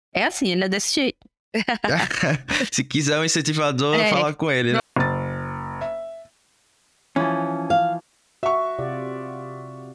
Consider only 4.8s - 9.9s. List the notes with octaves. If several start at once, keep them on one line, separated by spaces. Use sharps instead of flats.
F#1 A6
E5
E3 F3 C#4
F5
F#4 E5 C#6
C3 F4 D5